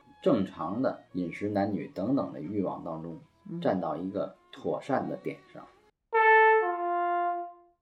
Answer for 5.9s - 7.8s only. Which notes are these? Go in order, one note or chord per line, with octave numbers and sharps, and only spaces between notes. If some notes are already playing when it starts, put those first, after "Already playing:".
A4
F4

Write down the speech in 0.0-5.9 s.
正常的饮食、男女等等的欲望当中，站到一个妥善的点上，